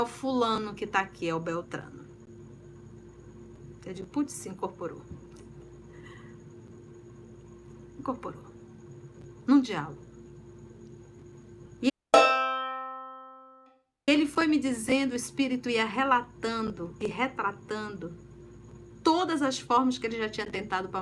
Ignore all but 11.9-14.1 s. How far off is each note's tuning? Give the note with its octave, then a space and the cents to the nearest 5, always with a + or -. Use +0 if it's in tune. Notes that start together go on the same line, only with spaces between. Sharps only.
C4 +0 E5 +0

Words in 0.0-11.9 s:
o fulano que está aqui, é o Beltrano". Eu digo: "Putz, se incorporou". Incorporou. Num diálogo. E